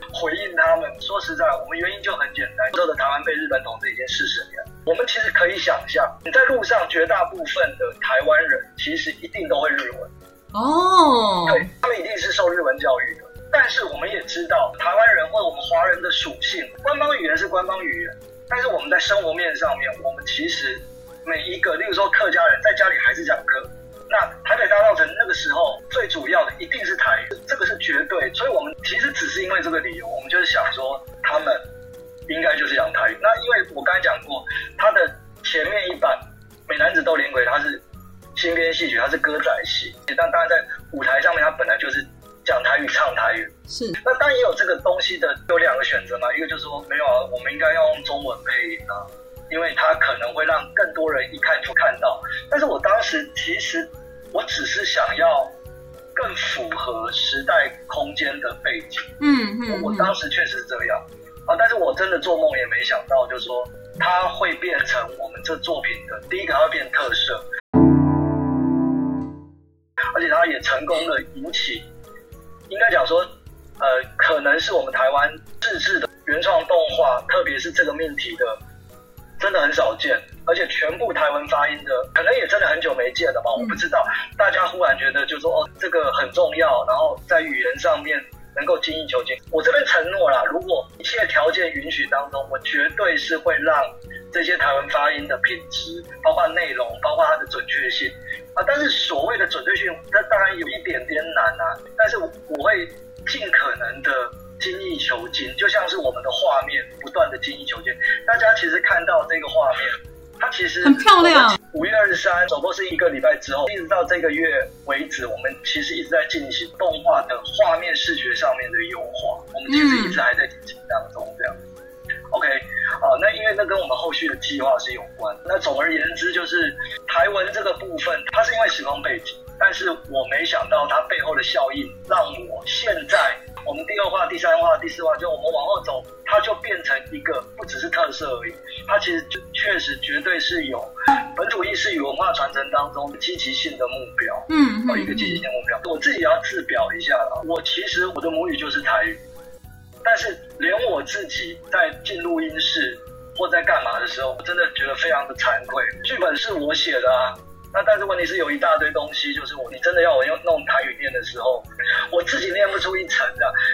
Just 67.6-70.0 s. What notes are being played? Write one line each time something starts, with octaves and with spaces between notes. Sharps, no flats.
F2 D3 E4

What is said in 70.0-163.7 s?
而且它也成功的引起，应该讲说，呃，可能是我们台湾自制的原创动画，特别是这个命题的，真的很少见，而且全部台湾发音的，可能也真的很久没见了吧？我不知道，大家忽然觉得就说哦，这个很重要，然后在语言上面。能够精益求精，我这边承诺啦，如果一切条件允许当中，我绝对是会让这些台湾发音的品质，包括内容，包括它的准确性啊。但是所谓的准确性，那当然有一点点难啊。但是我我会尽可能的精益求精，就像是我们的画面不断的精益求精。大家其实看到这个画面。它其实很漂亮。五月二十三首播是一个礼拜之后，一直到这个月为止，我们其实一直在进行动画的画面视觉上面的优化。我们其实一直还在进行当中，这样。OK，好，那因为那跟我们后续的计划是有关。那总而言之，就是台文这个部分，它是因为时空背景，但是我没想到它背后的效应，让我现在。我们第二话、第三话、第四话，就我们往后走，它就变成一个不只是特色而已，它其实就确实绝对是有本土意识与文化传承当中积极性的目标，嗯，一个积极性的目标。我自己要自表一下了，我其实我的母语就是台语，但是连我自己在进录音室或在干嘛的时候，我真的觉得非常的惭愧。剧本是我写的啊。那但是问题是有一大堆东西，就是我你真的要我用弄台语念的时候，我自己念不出一成的。